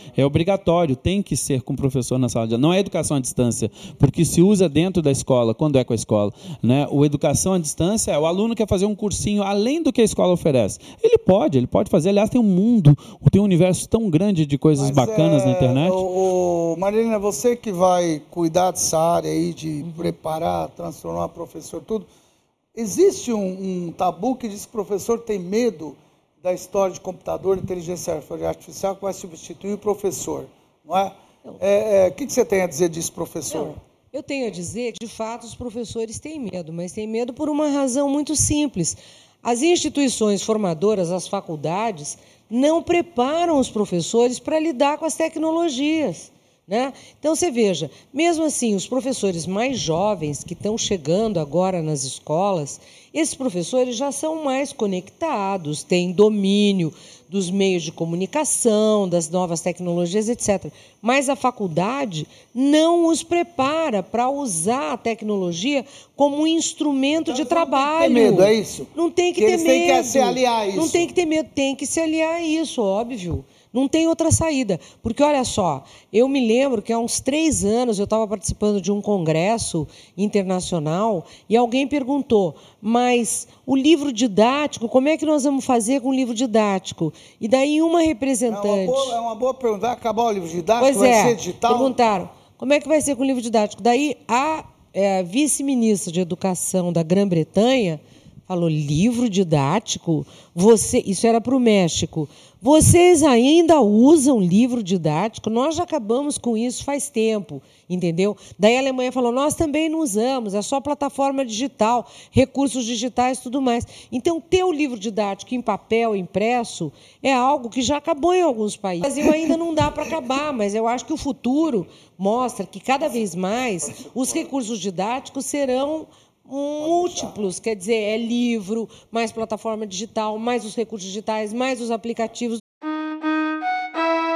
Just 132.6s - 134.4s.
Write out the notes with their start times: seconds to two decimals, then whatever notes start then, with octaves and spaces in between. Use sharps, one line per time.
132.83 D#4
133.22 D#4
133.62 F#5
133.95 E4 E5